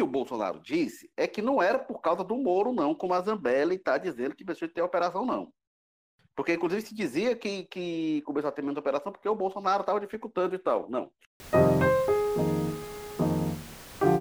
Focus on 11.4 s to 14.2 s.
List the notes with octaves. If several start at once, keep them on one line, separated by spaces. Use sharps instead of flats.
F2 C3 D#3 G3 D#5
C5
G#4
F2 D#3 A#3 D#4
F2 D#3 A#3 D#4
D3 F3 G4